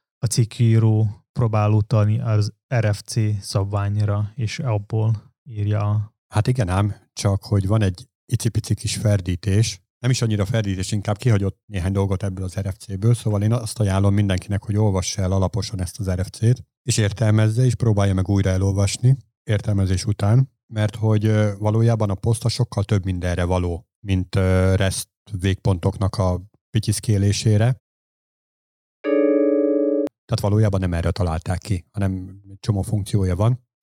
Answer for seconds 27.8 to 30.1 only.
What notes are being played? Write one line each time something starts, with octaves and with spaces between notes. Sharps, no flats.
D4 D#4 G#4 A4 C#5 D5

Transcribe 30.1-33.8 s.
tehát valójában nem erre találták ki, hanem csomó funkciója van.